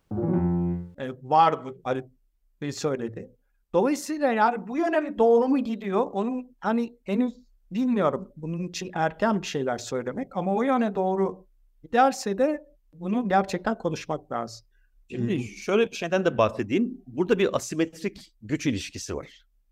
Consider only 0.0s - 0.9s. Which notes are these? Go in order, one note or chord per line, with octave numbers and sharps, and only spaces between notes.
G#2
A#2
E3
F#3
F2